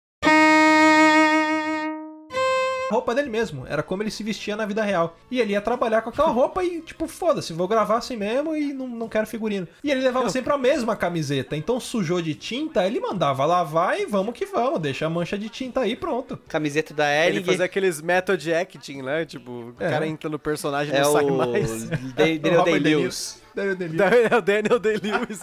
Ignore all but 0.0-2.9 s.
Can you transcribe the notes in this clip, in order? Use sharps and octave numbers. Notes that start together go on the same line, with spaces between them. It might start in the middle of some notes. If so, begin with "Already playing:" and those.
D#4
C5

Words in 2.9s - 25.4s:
roupa dele mesmo, era como ele se vestia na vida real. E ele ia trabalhar com aquela roupa e, tipo, foda-se, vou gravar assim mesmo e não, não quero figurino. E ele levava sempre a mesma camiseta, então sujou de tinta, ele mandava lavar e vamos que vamos, deixa a mancha de tinta aí pronto. Camiseta da Ele Ering. fazia aqueles method acting, né? Tipo, o É. cara entra no personagem e É não sai o mais. Daniel Day-Lewis. Daniel Day-Lewis. O Daniel Day-Lewis,